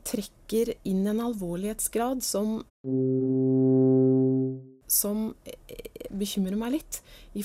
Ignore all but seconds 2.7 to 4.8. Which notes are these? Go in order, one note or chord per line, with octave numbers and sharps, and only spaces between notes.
C3
C3